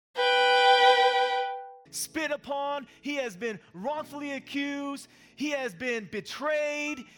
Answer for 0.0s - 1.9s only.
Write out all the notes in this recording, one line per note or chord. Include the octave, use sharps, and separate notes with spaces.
B4 G5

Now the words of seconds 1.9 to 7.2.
spit upon, he has been wrongfully accused, he has been betrayed.